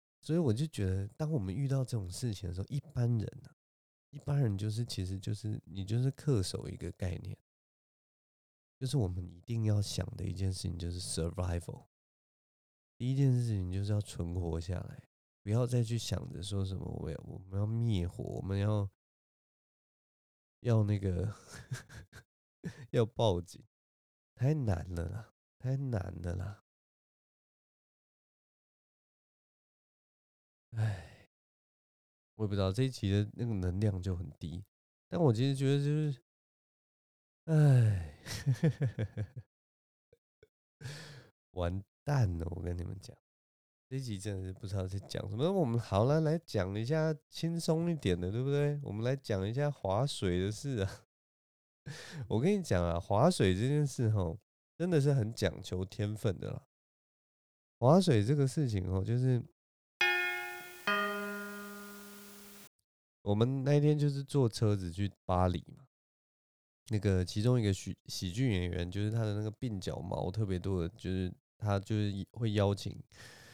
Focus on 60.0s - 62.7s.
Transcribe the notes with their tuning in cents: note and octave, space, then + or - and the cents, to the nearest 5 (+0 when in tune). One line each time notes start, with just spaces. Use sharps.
F4 +45 G#5 -15
G#3 -40 D#5 +10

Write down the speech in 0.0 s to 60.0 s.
所以我就觉得，当我们遇到这种事情的时候，一般人呢、啊，一般人就是其实就是你就是恪守一个概念，就是我们一定要想的一件事情就是 survival。第一件事情就是要存活下来，不要再去想着说什么我要我们要灭火，我们要要那个要报警，太难了啦，太难了啦。唉，我也不知道这一期的那个能量就很低，但我其实觉得就是唉，完蛋了！我跟你们讲，这一集真的是不知道在讲什么。我们好了，来讲一下轻松一点的，对不对？我们来讲一下划水的事啊。我跟你讲啊，划水这件事哈，真的是很讲求天分的啦。划水这个事情哦，就是